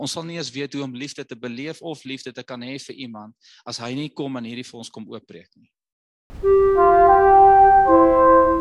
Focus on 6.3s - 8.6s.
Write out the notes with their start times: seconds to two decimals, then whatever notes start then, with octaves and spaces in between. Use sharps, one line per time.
6.43 G4
6.77 F4
7.08 G5
7.88 E4 C5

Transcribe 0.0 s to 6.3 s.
Ons sal nie eens weet hoe om liefde te beleef of liefde te kan hê vir iemand as hy nie kom en hierdie vir ons kom oopbreek nie.